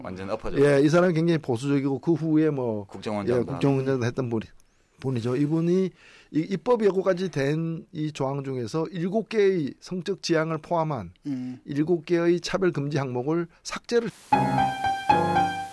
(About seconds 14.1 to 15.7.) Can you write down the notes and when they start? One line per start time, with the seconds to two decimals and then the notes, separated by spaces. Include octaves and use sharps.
14.32 C#2 C3 G3 G#5
14.58 G5
14.84 G5
15.09 G1 G2 F3 G#5
15.36 G5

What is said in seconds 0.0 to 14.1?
완전 엎어져. 예, 이 사람이 굉장히 보수적이고 그 후에 뭐 국정원장. 예, 국정원장도 했던 분이 분이죠. 이분이 이 입법 예고까지 된이 조항 중에서 일곱 개의 성적 지향을 포함한 음. 일곱 개의 차별 금지 항목을 삭제를